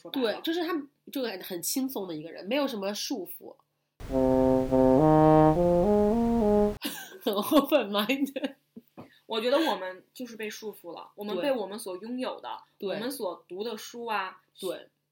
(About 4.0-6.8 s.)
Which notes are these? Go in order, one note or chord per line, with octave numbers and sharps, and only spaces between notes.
C3
C3
D#3
F3
G#3
A#3
G#3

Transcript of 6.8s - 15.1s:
很 open mind。我觉得我们就是被束缚了，我们被我们所拥有的，我们所读的书啊，对，